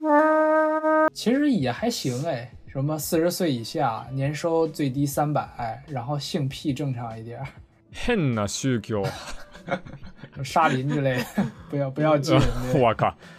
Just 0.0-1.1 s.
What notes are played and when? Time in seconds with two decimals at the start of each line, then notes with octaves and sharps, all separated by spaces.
0.01 D#4
0.09 D4
0.19 D#4
0.81 D#4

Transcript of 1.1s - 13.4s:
其实也还行哎，什么四十岁以下，年收最低三百，然后性癖正常一点。很呐，需求，沙林之类的，不要不要进。我靠，